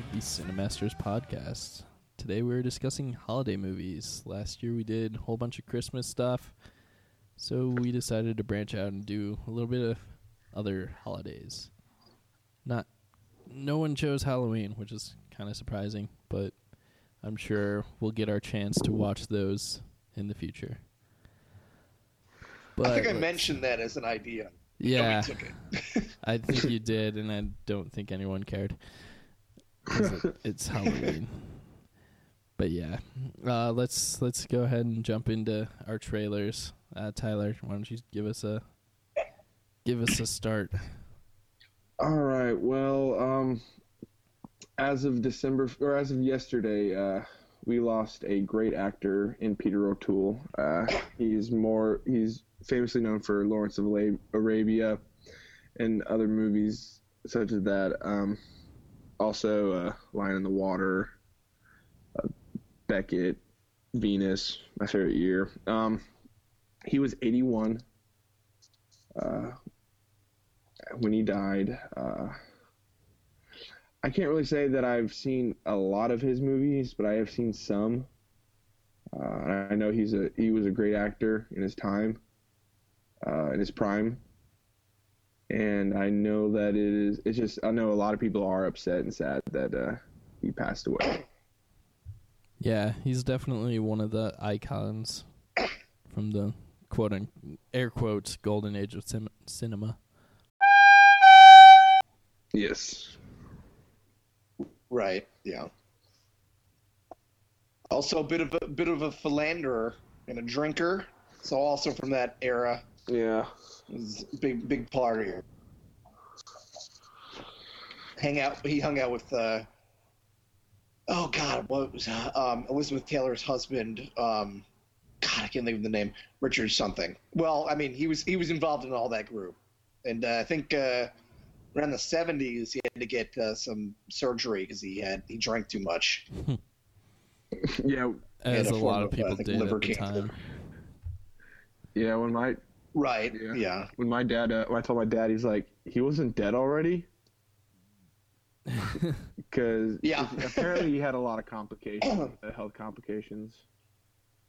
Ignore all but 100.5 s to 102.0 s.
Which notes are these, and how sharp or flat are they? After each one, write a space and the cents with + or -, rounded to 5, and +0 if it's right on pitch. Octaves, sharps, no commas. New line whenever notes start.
G5 +40
G5 -35